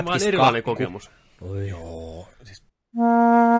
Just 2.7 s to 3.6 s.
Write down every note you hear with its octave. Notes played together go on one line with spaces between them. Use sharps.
A#3